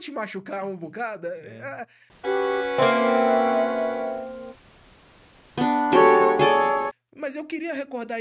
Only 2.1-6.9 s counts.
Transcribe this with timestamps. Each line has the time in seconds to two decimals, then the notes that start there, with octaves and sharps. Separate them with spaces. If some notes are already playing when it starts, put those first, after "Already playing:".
2.25 C#4 F#4 G4 B4
2.78 A#3 C4 E5
5.58 B3 D4
5.92 G#3 F#4 G4 A4 C#5
6.39 G#4 A4 C#5 D5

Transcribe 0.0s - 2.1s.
te machucar um bocado". É. É,